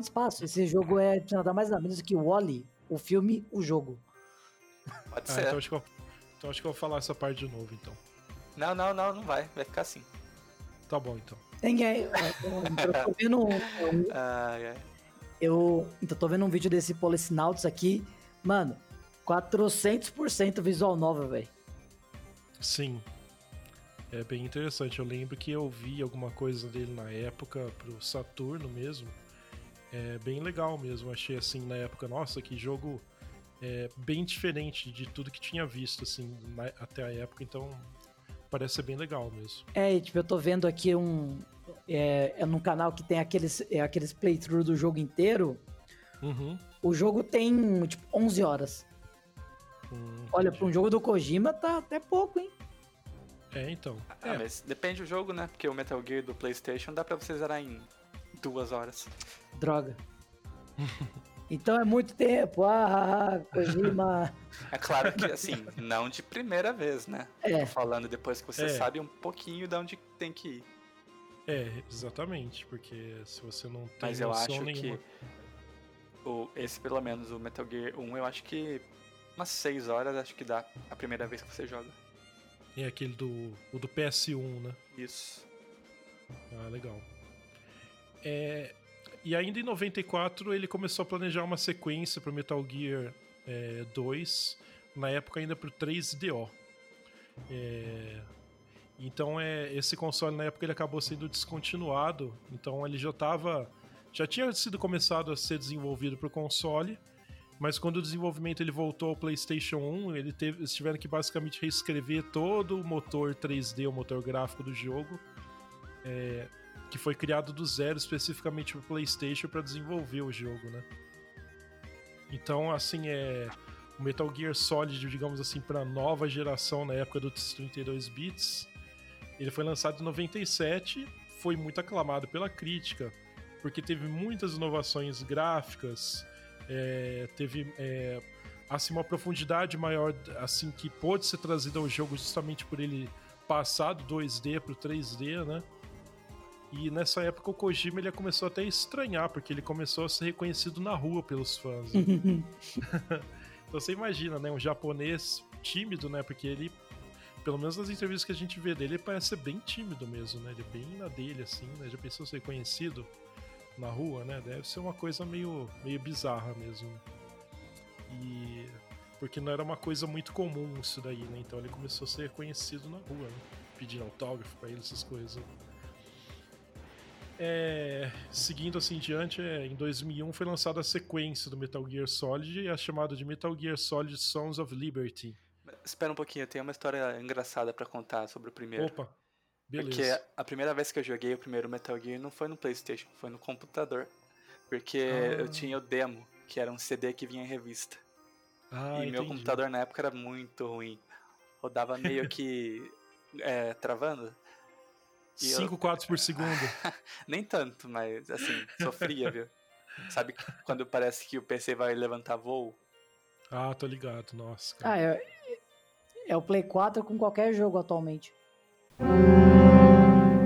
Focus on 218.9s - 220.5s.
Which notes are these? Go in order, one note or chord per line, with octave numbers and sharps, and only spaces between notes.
E2 C3 F#3 G3 C4